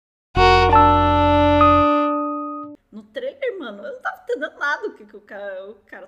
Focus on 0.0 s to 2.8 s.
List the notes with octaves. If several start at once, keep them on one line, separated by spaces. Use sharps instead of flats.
F1 F#4 A#4
D4 A5 E6
D#6